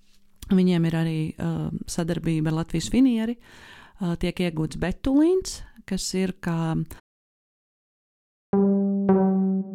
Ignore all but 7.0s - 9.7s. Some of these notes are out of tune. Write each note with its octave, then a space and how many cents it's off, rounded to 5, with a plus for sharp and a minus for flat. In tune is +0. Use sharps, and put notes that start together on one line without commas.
G3 +15
G3 -45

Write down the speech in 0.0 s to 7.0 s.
Viņiem ir arī uh, sadarbība ar Latvijas finieri. Uh, tiek iegūts betulīns, kas ir kā